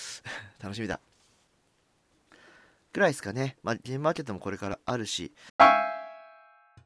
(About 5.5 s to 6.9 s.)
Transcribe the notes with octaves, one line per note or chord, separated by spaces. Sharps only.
E5 F5 G5 G#5 C#6 E6